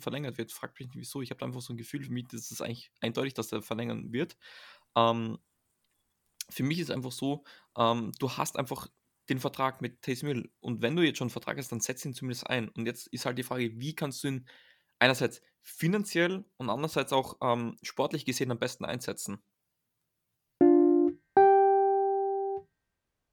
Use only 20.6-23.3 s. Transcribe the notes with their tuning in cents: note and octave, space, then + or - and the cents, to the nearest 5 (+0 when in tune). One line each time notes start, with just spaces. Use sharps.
D4 +0 F4 +0
G4 +0 G5 +0